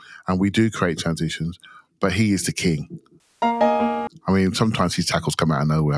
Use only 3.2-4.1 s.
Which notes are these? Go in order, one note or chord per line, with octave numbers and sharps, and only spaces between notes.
A#3 F5 A#5
A#3 D#5 G#5
A#3